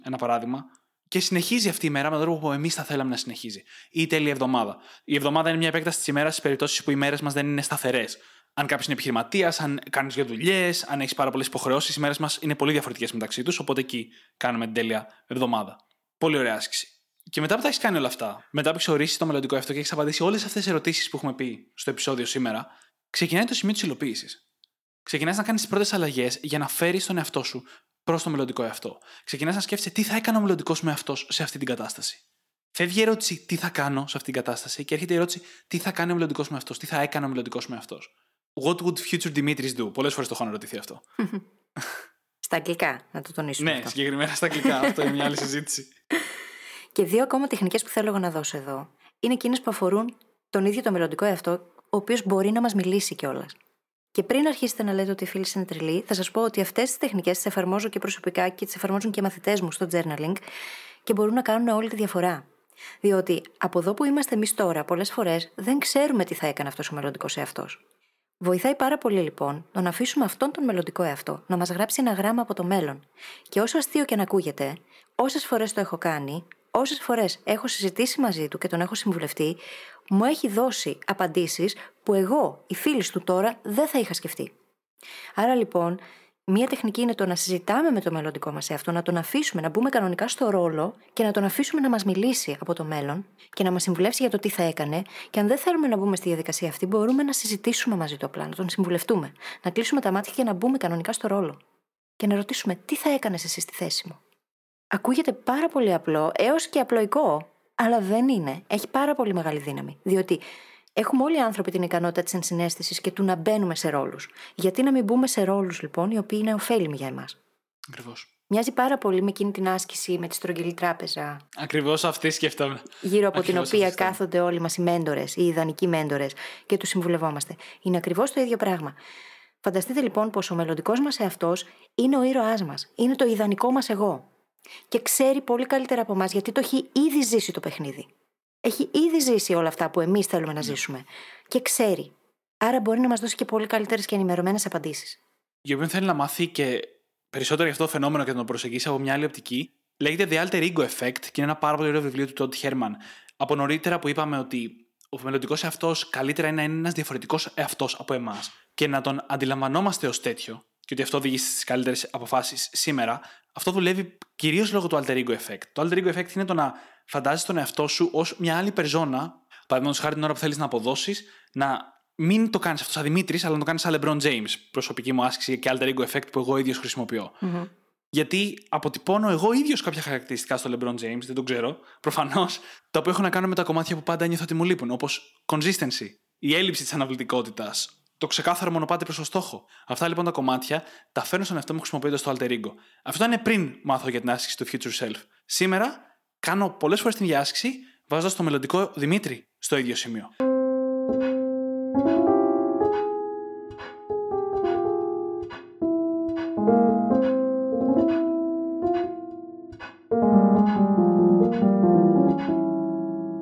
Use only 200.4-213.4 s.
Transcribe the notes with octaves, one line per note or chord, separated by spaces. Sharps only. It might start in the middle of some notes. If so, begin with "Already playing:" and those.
Already playing: C4
C4
C#4
E4
F4
G4
G#4
G#4
G4
G4
F4
G4
G#4
E4
G#3
A#3
A#3
C4
A#3
C4
C#4
E4
F4
F4
A#3
G#3
G3
G#3
G3
F3
F3
G3
A#3
G3
F3
E3
F3
C#4
C#4
E4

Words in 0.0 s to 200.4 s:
Ένα παράδειγμα. Και συνεχίζει αυτή η μέρα με τον τρόπο που εμείς θα θέλαμε να συνεχίζει. Ή η τέλεια εβδομάδα. Η εβδομάδα είναι μια επέκταση της ημέρας στις περιπτώσεις που οι μέρες μας δεν είναι σταθερές. Αν κάποιος είναι επιχειρηματίας, αν κάνεις δύο δουλειές, αν έχεις πάρα πολλές υποχρεώσεις, οι μέρες μας είναι πολύ διαφορετικές μεταξύ τους. Οπότε εκεί κάνουμε την τέλεια εβδομάδα. Πολύ ωραία άσκηση. Και μετά που τα έχεις κάνει όλα αυτά, μετά που έχεις ορίσει το μελλοντικό αυτό και έχεις απαντήσει όλες αυτές τις ερωτήσεις που έχουμε πει στο επεισόδιο σήμερα, ξεκινάει το σημείο της υλοποίησης. Ξεκινάει να κάνεις τις πρώτες αλλαγές για να φέρεις τον εαυτό σου προς το μελλοντικό εαυτό. Ξεκινάς να σκέφτεσαι τι θα έκανε ο μελλοντικός μου εαυτός σε αυτή την κατάσταση. Φεύγει η ερώτηση τι θα κάνω σε αυτή την κατάσταση και έρχεται η ερώτηση τι θα κάνει ο μελλοντικός μου εαυτός, τι θα έκανε ο μελλοντικός μου εαυτός. What would future Dimitris do? Πολλές φορές το έχω αναρωτηθεί αυτό. στα αγγλικά, να το τονίσουμε. Ναι, αυτό. συγκεκριμένα στα αγγλικά. αυτό είναι μια άλλη συζήτηση. Και δύο ακόμα τεχνικές που θέλω εγώ να δώσω εδώ είναι εκείνες που αφορούν τον ίδιο το μελλοντικό εαυτό, ο οποίος μπορεί να μας μιλήσει κιόλας. Και πριν αρχίσετε να λέτε ότι οι φίλοι είναι τρελοί, θα σας πω ότι αυτές τις τεχνικές τις εφαρμόζω και προσωπικά και τις εφαρμόζουν και οι μαθητές μου στο journaling και μπορούν να κάνουν όλη τη διαφορά. Διότι από εδώ που είμαστε εμείς τώρα, πολλές φορές δεν ξέρουμε τι θα έκανε αυτός ο μελλοντικός εαυτός. Βοηθάει πάρα πολύ λοιπόν το να αφήσουμε αυτόν τον μελλοντικό εαυτό να μας γράψει ένα γράμμα από το μέλλον. Και όσο αστείο και να ακούγεται, όσες φορές το έχω κάνει, όσες φορές έχω συζητήσει μαζί του και τον έχω συμβουλευτεί, μου έχει δώσει απαντήσεις που εγώ, οι φίλοι του τώρα, δεν θα είχα σκεφτεί. Άρα λοιπόν, μία τεχνική είναι το να συζητάμε με το μελλοντικό μας εαυτό, να τον αφήσουμε να μπούμε κανονικά στο ρόλο και να τον αφήσουμε να μας μιλήσει από το μέλλον και να μας συμβουλεύσει για το τι θα έκανε. Και αν δεν θέλουμε να μπούμε στη διαδικασία αυτή, μπορούμε να συζητήσουμε μαζί του απλά, να τον συμβουλευτούμε, να κλείσουμε τα μάτια και να μπούμε κανονικά στο ρόλο. Και να ρωτήσουμε τι θα έκανες εσύ στη θέση μου. Ακούγεται πάρα πολύ απλό, έως και απλοϊκό, αλλά δεν είναι. Έχει πάρα πολύ μεγάλη δύναμη. Διότι έχουμε όλοι οι άνθρωποι την ικανότητα της ενσυναίσθησης και του να μπαίνουμε σε ρόλους. Γιατί να μην μπούμε σε ρόλους, λοιπόν, οι οποίοι είναι ωφέλιμοι για εμάς; Ακριβώς. Μοιάζει πάρα πολύ με εκείνη την άσκηση με τη στρογγυλή τράπεζα. Ακριβώς αυτή σκέφτομαι. Γύρω από Ακριβώς την οποία αυτή σκέφτομαι. κάθονται όλοι μας οι μέντορες, οι ιδανικοί μέντορες και τους συμβουλευόμαστε. Είναι ακριβώς το ίδιο πράγμα. Φανταστείτε λοιπόν πως ο μελλοντικός μας εαυτός είναι ο ήρωάς μας. Είναι το ιδανικό μας εγώ. Και ξέρει πολύ καλύτερα από εμάς γιατί το έχει ήδη ζήσει το παιχνίδι. Έχει ήδη ζήσει όλα αυτά που εμείς θέλουμε να ζήσουμε. Και ξέρει. Άρα μπορεί να μας δώσει και πολύ καλύτερες και ενημερωμένες απαντήσεις. Για όποιον θέλει να μάθει και περισσότερο για αυτό το φαινόμενο και να το προσεγγίσει από μια άλλη οπτική, λέγεται The Alter Ego Effect και είναι ένα πάρα πολύ ωραίο βιβλίο του Todd Herman. Από νωρίτερα που είπαμε ότι ο μελλοντικός εαυτός καλύτερα είναι να είναι ένας διαφορετικός εαυτός από εμάς και να τον αντιλαμβανόμαστε ως τέτοιο, και ότι αυτό οδηγεί στις καλύτερες αποφάσεις σήμερα, αυτό δουλεύει κυρίως λόγω του alter ego effect. Το alter ego effect είναι το να φαντάζει τον εαυτό σου ως μια άλλη περζόνα, παραδείγματος χάρη την ώρα που θέλεις να αποδώσεις, να μην το κάνεις αυτό σαν Δημήτρης, αλλά να το κάνεις σαν LeBron James. Προσωπική μου άσκηση και alter ego effect που εγώ ίδιος χρησιμοποιώ. Mm-hmm. Γιατί αποτυπώνω εγώ ίδιος κάποια χαρακτηριστικά στο LeBron James, δεν το ξέρω, προφανώς, τα οποία έχουν να κάνουν με τα κομμάτια που πάντα νιώθω ότι μου λείπουν, όπως consistency, η έλλειψη της αναβλητικότητας, το ξεκάθαρο μονοπάτι προς το στόχο. Αυτά λοιπόν τα κομμάτια τα φέρνω στον εαυτό μου χρησιμοποιώντας το alter ego. Αυτό είναι πριν μάθω για την άσκηση του future self. Σήμερα κάνω πολλές φορές την διάσκηση βάζοντας το μελλοντικό Δημήτρη στο ίδιο σημείο.